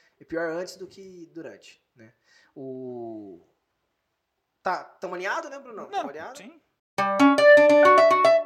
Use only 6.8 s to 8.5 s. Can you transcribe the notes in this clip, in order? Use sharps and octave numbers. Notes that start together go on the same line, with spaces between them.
G3
C#4
D5
D4
D4
F#4
E5
F#4
E5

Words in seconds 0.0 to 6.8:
é pior antes do que durante, né? O tá, tamo alinhado, né, Bruno? Tamo alinhado? sim.